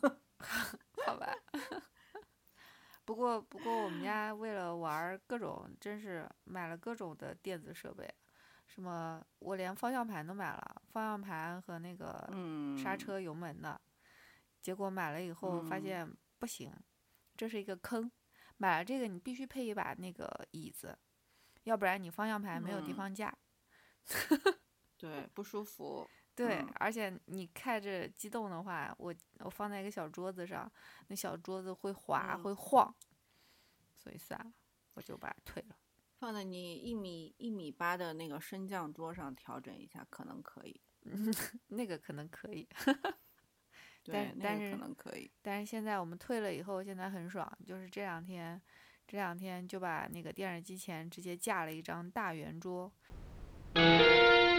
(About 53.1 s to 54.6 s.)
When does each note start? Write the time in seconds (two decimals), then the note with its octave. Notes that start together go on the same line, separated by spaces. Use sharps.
53.76 E3 G#4 F#5
53.99 F4 A#4 F5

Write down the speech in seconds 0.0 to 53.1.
好吧。不过，不过我们家为了玩儿各种，真是买了各种的电子设备，什么我连方向盘都买了，方向盘和那个嗯，刹车油门的。结果买了以后发嗯现不行，这是一个坑。买了这个你必须配一把那个椅子，要不然你方向盘没有地嗯方架。对，不舒服。对，嗯而且你开着机动的话，我我放在一个小桌子上，那小桌子会滑、嗯会晃，所以算了，我就把它退了。放在你一米一米八的那个升降桌上调整一下，可能可以。那个可能可以，对，但但是那个可能可以。但是现在我们退了以后，现在很爽，就是这两天，这两天就把那个电视机前直接架了一张大圆桌，